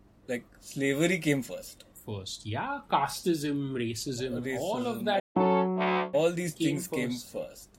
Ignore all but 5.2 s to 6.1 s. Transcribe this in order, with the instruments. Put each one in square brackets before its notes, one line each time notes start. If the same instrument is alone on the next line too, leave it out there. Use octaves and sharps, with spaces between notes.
[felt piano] F#3 [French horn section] C#4 A4
[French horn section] D2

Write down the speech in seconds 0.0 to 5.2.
like, slavery came first. First. Yeah. Casteism, racism, all Racism, of that.